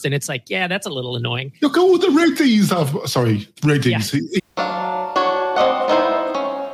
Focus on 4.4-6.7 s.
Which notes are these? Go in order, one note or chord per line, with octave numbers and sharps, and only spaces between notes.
F#3 D4 F5
D4 F#4 C#5
C4 D5 D#5 F#5
B3 D#4 E4 C5
C#4